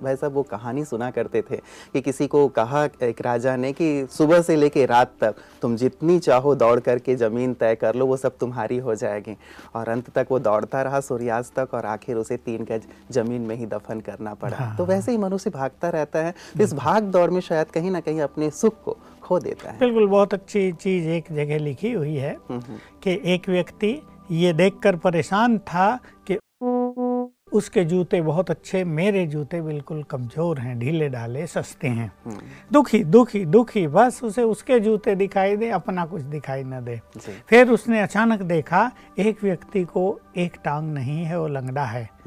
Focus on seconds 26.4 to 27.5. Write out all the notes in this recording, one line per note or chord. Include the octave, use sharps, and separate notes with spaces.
B3
B3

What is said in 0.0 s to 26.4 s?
भाई साहब वो कहानी सुना करते थे कि किसी को कहा एक राजा ने कि सुबह से लेके रात तक तुम जितनी चाहो दौड़ करके ज़मीन तय कर लो वो सब तुम्हारी हो जाएगी। और अंत तक वो दौड़ता रहा सूर्यास्त तक और आखिर उसे तीन गज ज़मीन में ही दफन करना पड़ा। हाँ। तो वैसे ही मनुष्य भागता रहता है। इस भाग दौड़ में शायद कहीं ना कहीं अपने सुख को खो देता है बिल्कुल बहुत अच्छी चीज़ एक जगह लिखी हुई है हम्म, हम्म। कि एक व्यक्ति ये देखकर परेशान था कि